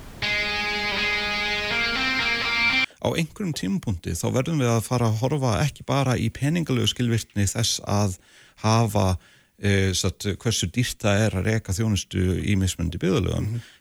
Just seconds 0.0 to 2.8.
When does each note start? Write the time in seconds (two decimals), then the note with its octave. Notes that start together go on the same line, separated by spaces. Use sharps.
0.23 G#3
0.92 G3
0.98 G#3
1.71 A#3
1.95 C4
2.20 A#3
2.41 C4
2.45 A#3
2.70 C4